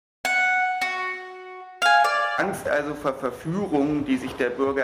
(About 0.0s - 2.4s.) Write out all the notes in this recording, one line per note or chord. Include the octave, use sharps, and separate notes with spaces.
F#5
F#4
F5 G#5
D5